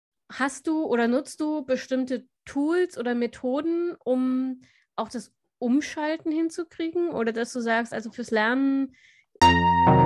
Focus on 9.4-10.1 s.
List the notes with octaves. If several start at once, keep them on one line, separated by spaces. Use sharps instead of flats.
F2 A#5
C3 D#3 F#3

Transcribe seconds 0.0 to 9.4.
hast du oder nutzt du bestimmte Tools oder Methoden, um auch das Umschalten hinzukriegen? Oder dass du sagst, also fürs Lernen